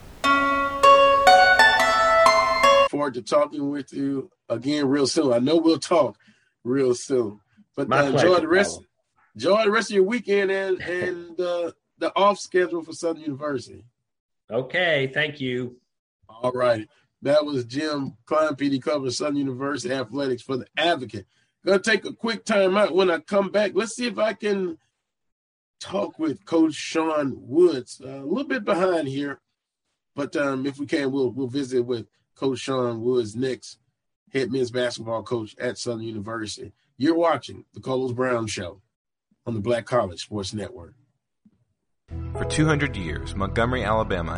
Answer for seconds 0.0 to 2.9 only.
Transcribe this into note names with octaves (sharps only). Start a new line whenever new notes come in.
C#4
C#5
F#5
A5
E5
C6
C#5